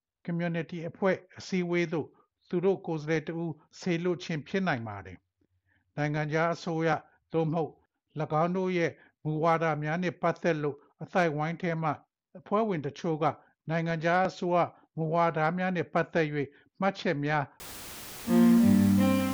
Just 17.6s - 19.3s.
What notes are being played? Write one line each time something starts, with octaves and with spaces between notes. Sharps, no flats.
F3 A#3
G2 G3
C4